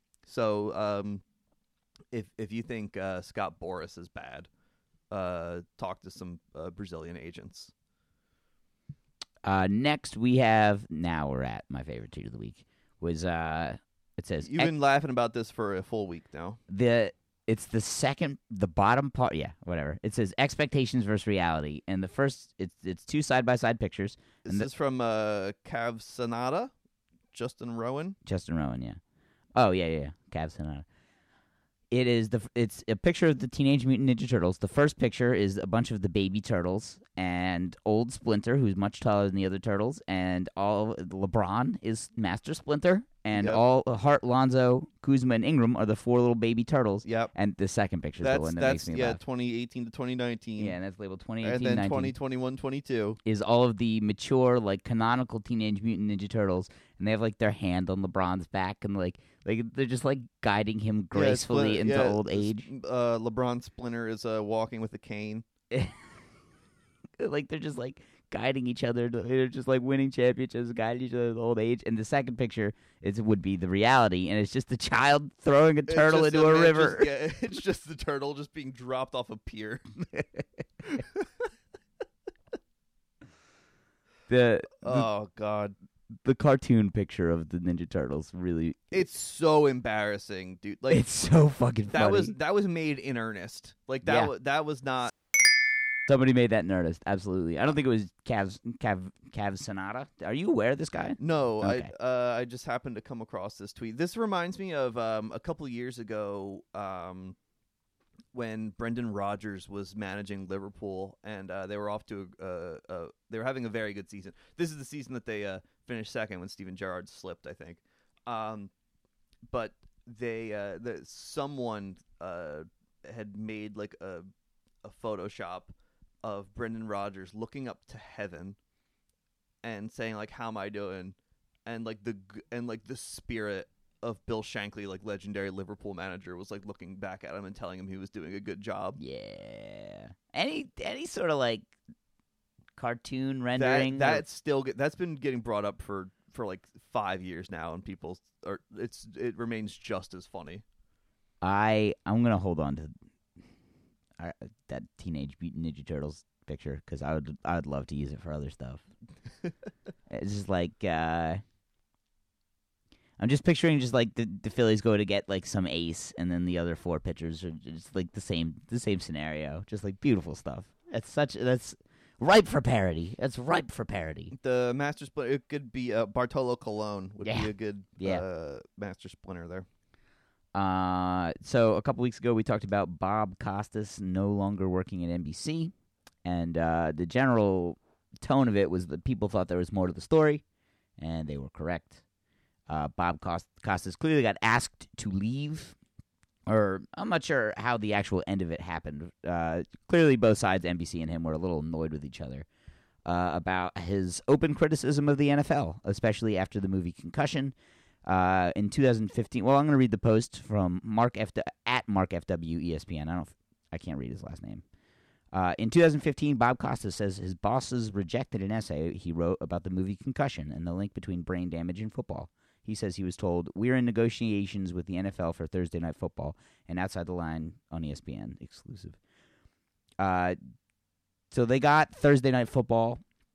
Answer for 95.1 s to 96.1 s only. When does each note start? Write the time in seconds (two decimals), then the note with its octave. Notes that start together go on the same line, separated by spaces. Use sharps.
95.34 C#7
95.40 C7
95.45 A6